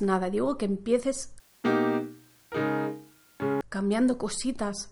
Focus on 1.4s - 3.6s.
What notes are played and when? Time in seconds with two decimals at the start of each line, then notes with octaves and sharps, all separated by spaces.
1.64 B2 A#3 D#4 G4
2.52 C#3 G#3 D#4 A#4
3.40 C#3 G#3 C#4